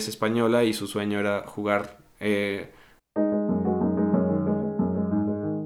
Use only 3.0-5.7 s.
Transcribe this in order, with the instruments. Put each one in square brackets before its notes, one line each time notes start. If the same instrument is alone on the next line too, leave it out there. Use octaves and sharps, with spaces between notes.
[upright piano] G#3 D#4
G#3
F#2
G#3 F#4
F#2 D#4
G#3 D#4
F#2 C#4
D#3
G#3
G#3
F#2
G#3
G#2
G#3
D#3